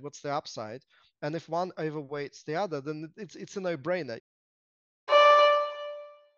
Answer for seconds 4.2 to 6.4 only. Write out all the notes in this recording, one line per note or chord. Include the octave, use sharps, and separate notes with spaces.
D5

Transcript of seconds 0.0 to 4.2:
What's the upside? And if one overweights the other, then it's it's a no-brainer.